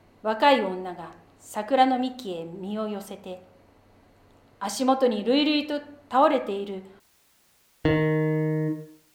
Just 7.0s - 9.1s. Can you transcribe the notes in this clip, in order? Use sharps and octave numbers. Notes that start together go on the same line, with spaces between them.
D#3